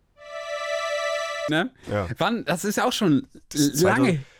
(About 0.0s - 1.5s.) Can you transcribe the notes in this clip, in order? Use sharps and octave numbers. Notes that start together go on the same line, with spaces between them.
D5 E5 B6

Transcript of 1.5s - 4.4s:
ne? Ja. Wann, das ist ja auch schon lange. 2000